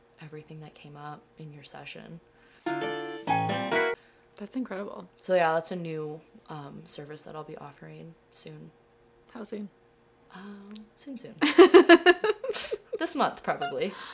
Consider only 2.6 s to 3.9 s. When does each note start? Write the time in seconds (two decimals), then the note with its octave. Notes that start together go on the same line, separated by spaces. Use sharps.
2.66 D3 E4 F4
2.82 A4 D5
3.27 A1 C#4 G5 G#5 A#5
3.49 A#2 G3 C4 C5
3.72 A#3 E4 F#4 A#4 B4 E5 F#5 B6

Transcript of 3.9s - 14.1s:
That's incredible. So yeah, that's a new um, service that I'll be offering soon. How soon? Um, soon, soon. this month, probably.